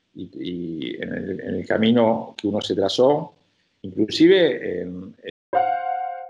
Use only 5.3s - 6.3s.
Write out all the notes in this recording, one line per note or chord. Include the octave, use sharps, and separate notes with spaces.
C5 F5 F#5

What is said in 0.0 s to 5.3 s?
y, en, el, camino que uno se trazó Inclusive